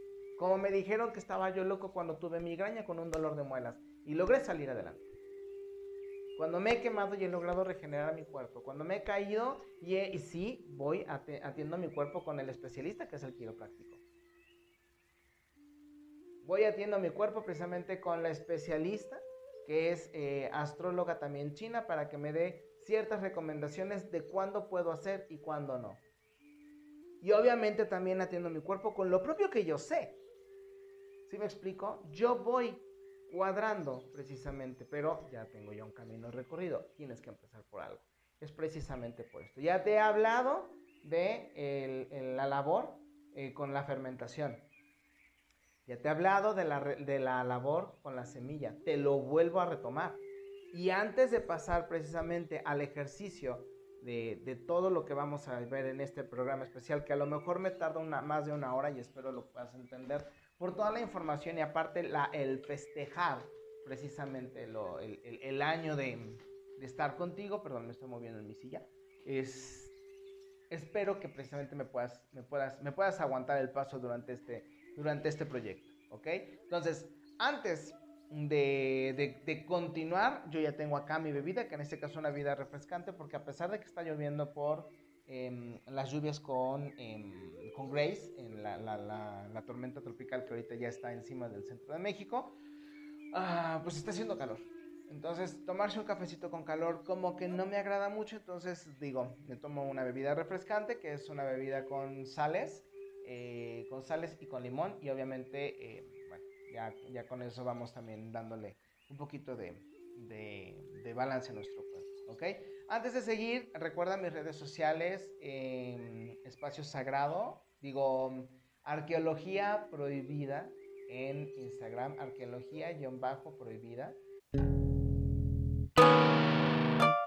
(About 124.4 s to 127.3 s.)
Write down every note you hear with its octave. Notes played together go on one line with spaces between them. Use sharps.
E1 C#3
D#3 A#3 B3 C#4 G4 B4
D5 F5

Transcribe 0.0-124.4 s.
Como me dijeron que estaba yo loco cuando tuve migraña con un dolor de muelas y logré salir adelante. Cuando me he quemado y he logrado regenerar mi cuerpo. Cuando me he caído y, sí, voy atiendo mi cuerpo con el especialista que es el quiropráctico. Voy atiendo mi cuerpo precisamente con la especialista que es eh, astróloga también china para que me dé ciertas recomendaciones de cuándo puedo hacer y cuándo no. Y obviamente también atiendo mi cuerpo con lo propio que yo sé. ¿Sí me explico? Yo voy cuadrando precisamente, pero ya tengo ya un camino recorrido. Tienes que empezar por algo. Es precisamente por esto. Ya te he hablado de la labor eh, con la fermentación. Ya te he hablado de la, de la labor con la semilla. Te lo vuelvo a retomar. Y antes de pasar precisamente al ejercicio de, todo lo que vamos a ver en este programa especial, que a lo mejor me tarda una, más de una hora y espero lo puedas entender, por toda la información y aparte el festejar precisamente el, año de, de, estar contigo, perdón, me estoy moviendo en mi silla, es, espero que precisamente me puedas, me, puedas, me puedas aguantar el paso durante este, durante este proyecto, ¿ok? Entonces, antes de, continuar, yo ya tengo acá mi bebida, que en este caso es una bebida refrescante, porque a pesar de que está lloviendo por em, las lluvias con, em, con Grace, en la, la, tormenta tropical que ahorita ya está encima del centro de México, ah, pues está haciendo calor. Entonces, tomarse un cafecito con calor como que no me agrada mucho, entonces digo, me tomo una bebida refrescante, que es una bebida con sales, eh, con sales y con limón, y obviamente... Eh, ya, con eso vamos también dándole un poquito de, balance a nuestro cuerpo. ¿ok? Antes de seguir, recuerda mis redes sociales, Espacio Sagrado, digo, Arqueología Prohibida en Instagram, arqueología-prohibida.